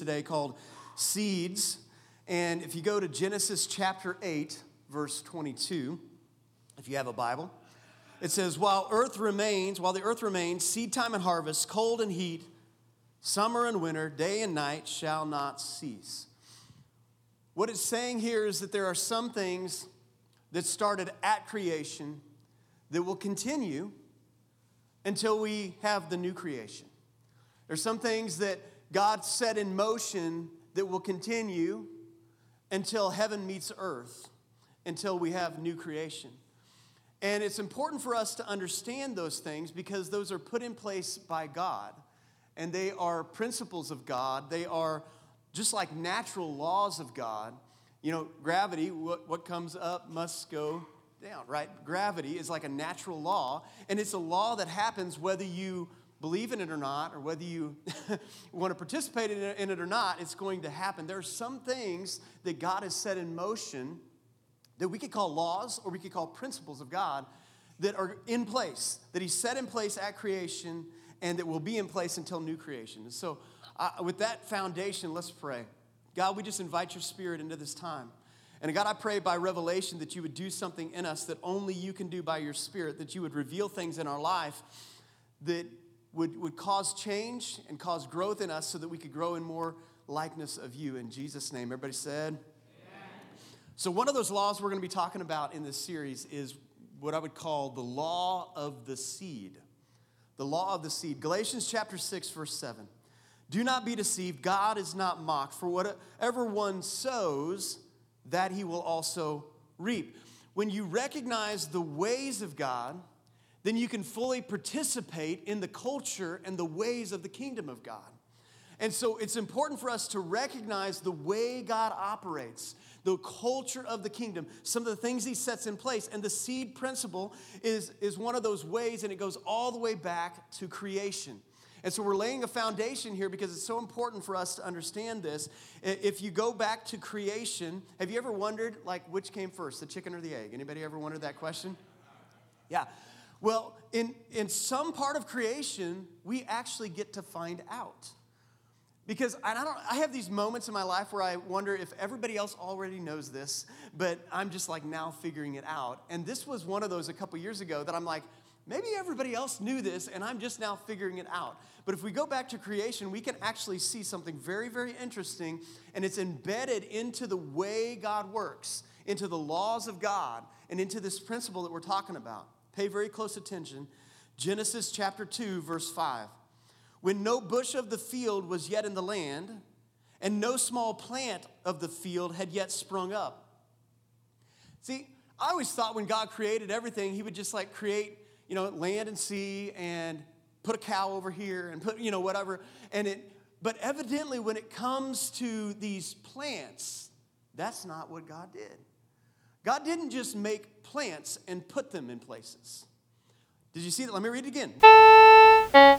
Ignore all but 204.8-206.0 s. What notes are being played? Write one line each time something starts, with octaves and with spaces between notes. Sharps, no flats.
A4
C#4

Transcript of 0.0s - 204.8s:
today called Seeds. And if you go to Genesis chapter 8, verse 22, if you have a Bible, it says, While earth remains, while the earth remains, seed time and harvest, cold and heat, summer and winter, day and night shall not cease. What it's saying here is that there are some things that started at creation that will continue until we have the new creation. There's some things that God set in motion that will continue until heaven meets earth, until we have new creation. And it's important for us to understand those things because those are put in place by God. And they are principles of God. They are just like natural laws of God, you know, gravity, what, what comes up must go down, right? Gravity is like a natural law, and it's a law that happens whether you believe in it or not, or whether you want to participate in it, or not, it's going to happen. There are some things that God has set in motion that we could call laws or we could call principles of God that are in place, that He set in place at creation and that will be in place until new creation. And so, uh, with that foundation, let's pray. God, we just invite your spirit into this time. And God, I pray by revelation that you would do something in us that only you can do by your spirit, that you would reveal things in our life that would, would cause change and cause growth in us so that we could grow in more likeness of you. In Jesus' name, everybody said. So, one of those laws we're going to be talking about in this series is what I would call the law of the seed. The law of the seed. Galatians chapter 6, verse 7. Do not be deceived. God is not mocked. For whatever one sows, that he will also reap. When you recognize the ways of God, then you can fully participate in the culture and the ways of the kingdom of God. And so it's important for us to recognize the way God operates, the culture of the kingdom, some of the things he sets in place. And the seed principle is, is one of those ways, and it goes all the way back to creation. And so we're laying a foundation here because it's so important for us to understand this. If you go back to creation, have you ever wondered like which came first, the chicken or the egg? Anybody ever wondered that question? Yeah. Well, in, in some part of creation, we actually get to find out. Because I, don't, I have these moments in my life where I wonder if everybody else already knows this, but I'm just like now figuring it out. And this was one of those a couple years ago that I'm like, Maybe everybody else knew this and I'm just now figuring it out. But if we go back to creation, we can actually see something very, very interesting, and it's embedded into the way God works, into the laws of God, and into this principle that we're talking about. Pay very close attention. Genesis chapter 2, verse 5. When no bush of the field was yet in the land, and no small plant of the field had yet sprung up. See, I always thought when God created everything, He would just like create you know, land and sea and put a cow over here and put, you know, whatever. And it, but evidently, when it comes to these plants, that's not what God did. God didn't just make plants and put them in places. Did you see that? Let me read it again.